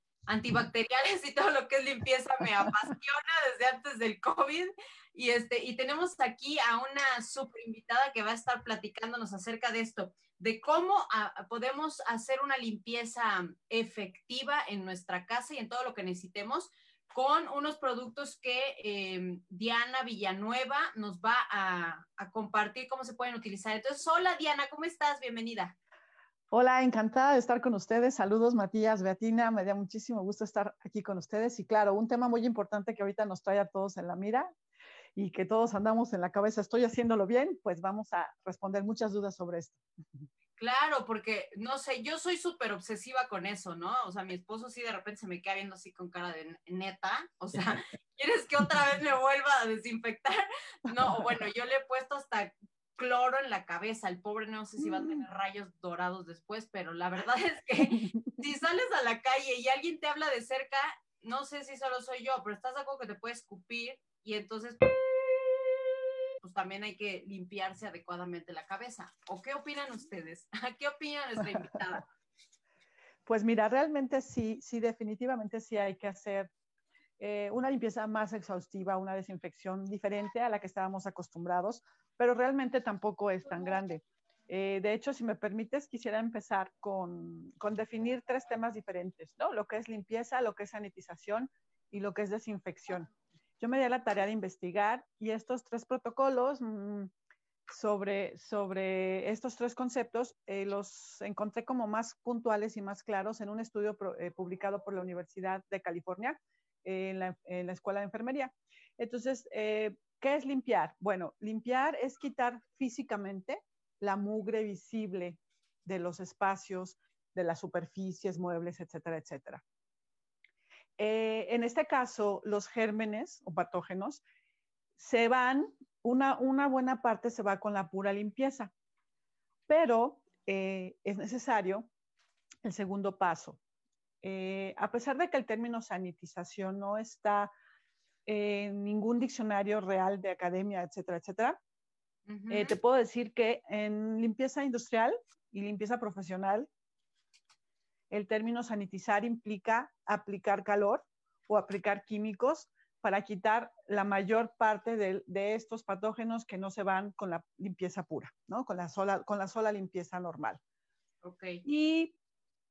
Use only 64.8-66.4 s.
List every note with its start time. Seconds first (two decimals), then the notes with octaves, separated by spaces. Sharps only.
64.82 C5